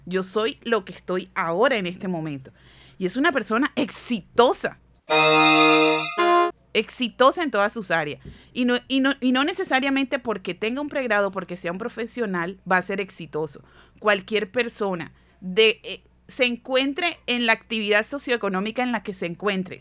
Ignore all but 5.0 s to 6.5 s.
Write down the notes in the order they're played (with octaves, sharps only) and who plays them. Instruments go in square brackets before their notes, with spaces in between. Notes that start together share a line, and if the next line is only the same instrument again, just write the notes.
[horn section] D#3 [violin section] F5 D#6 E6
[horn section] G#3 F4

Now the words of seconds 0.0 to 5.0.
Yo soy lo que estoy ahora en este momento. Y es una persona exitosa,